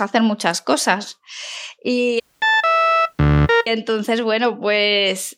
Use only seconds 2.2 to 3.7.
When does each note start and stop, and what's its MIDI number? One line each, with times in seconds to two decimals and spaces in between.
2.42 2.60 81
2.64 3.05 76
3.19 3.45 38
3.49 3.60 70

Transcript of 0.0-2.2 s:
hacer muchas cosas. Y